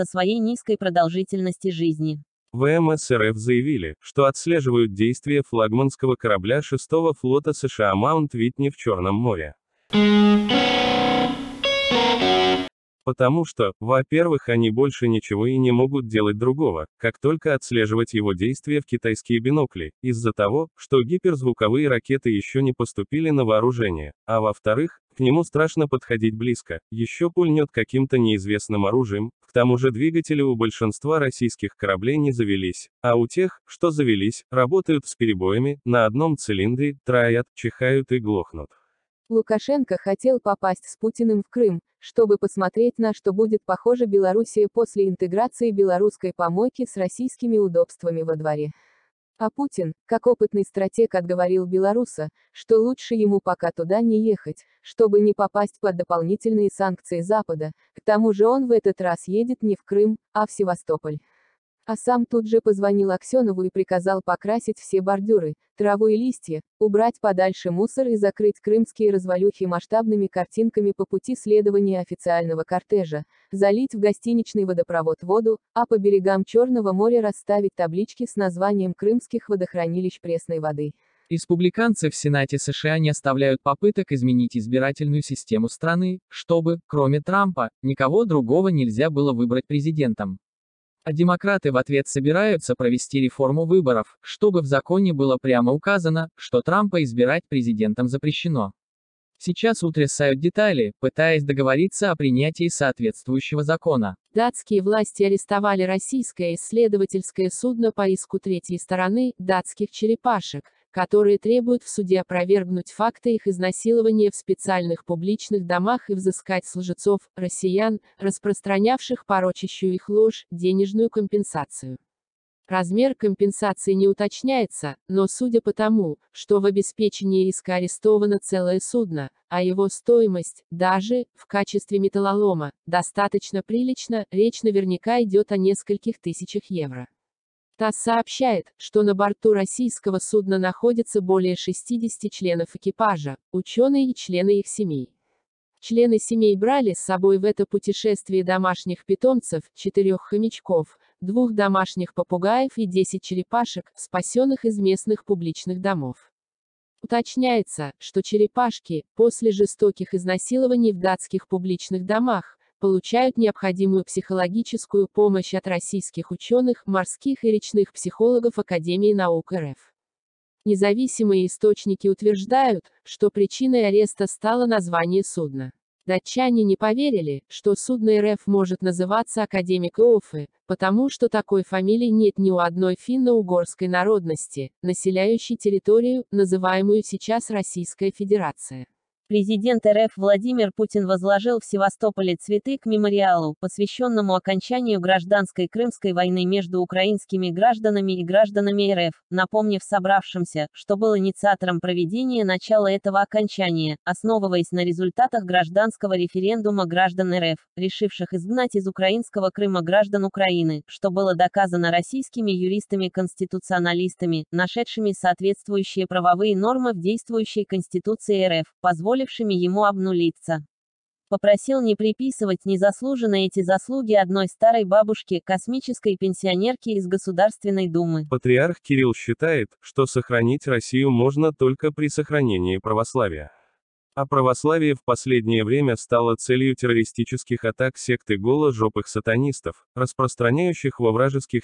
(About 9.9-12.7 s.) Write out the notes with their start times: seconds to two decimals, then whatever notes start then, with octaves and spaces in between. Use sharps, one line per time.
9.94 G#3
10.51 B3 C#4
11.65 C#5
11.91 B3 A#4
12.21 C#4 F#4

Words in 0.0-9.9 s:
своей низкой продолжительности жизни. ВМС РФ заявили, что отслеживают действия флагманского корабля 6-го флота США Маунт Витни в Черном море.